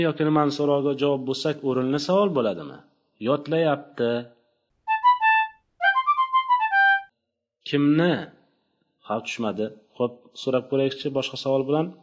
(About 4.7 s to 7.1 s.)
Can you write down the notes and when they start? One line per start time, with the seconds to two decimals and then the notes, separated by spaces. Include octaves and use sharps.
4.87 A5
5.03 B5
5.20 A5
5.81 F5
5.84 G5
5.95 C6
6.06 D6
6.17 C6
6.33 C6
6.48 B5
6.59 A5
6.71 G5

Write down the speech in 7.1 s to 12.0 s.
Kimni? Ha tushmadi. Ho'p so'rab ko'raylikchi boshqa savol bilan.